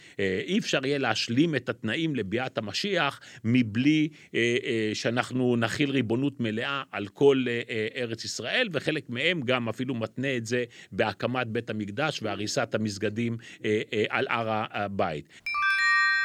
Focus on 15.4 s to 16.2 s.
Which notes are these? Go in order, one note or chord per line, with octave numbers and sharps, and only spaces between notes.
D7
D6
G6
D7
A#6